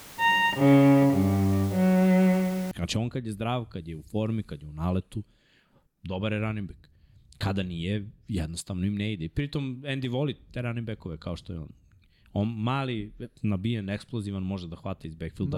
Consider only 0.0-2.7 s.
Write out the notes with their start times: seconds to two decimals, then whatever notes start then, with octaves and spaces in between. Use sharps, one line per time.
0.20 A#5
0.56 C#3
1.13 G2
1.75 F#3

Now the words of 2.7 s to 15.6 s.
Znači on kad je zdrav, kad je u formi, kad je u naletu, dobar je running back. Kada nije, jednostavno im ne ide. Pritom Andy voli te running backove kao što je on. On mali, nabijen, eksplozivan, može da hvata iz backfielda.